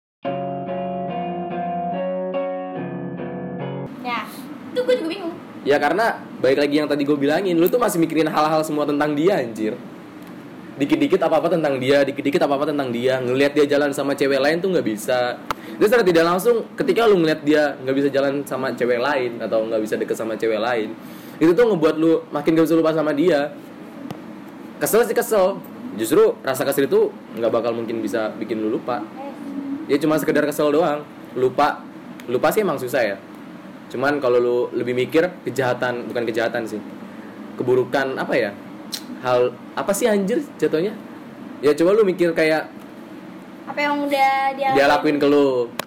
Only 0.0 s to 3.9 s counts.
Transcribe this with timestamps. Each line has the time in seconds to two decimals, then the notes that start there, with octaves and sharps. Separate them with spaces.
0.25 F#2 C#3 F#3 C#4 F4
0.67 F#2 C#3 F#3 C#4 F4
1.08 F#2 F3 B3 F4
1.50 F#2 F3 B3 F4
1.92 F#3 C#4 F#4 C#5
2.34 F#3 C#4 F#4 C#5
2.75 F#2 C#3 F3 B3
3.18 F#2 C#3 F3 B3
3.59 C#3 F#3 C#4 G#4 B4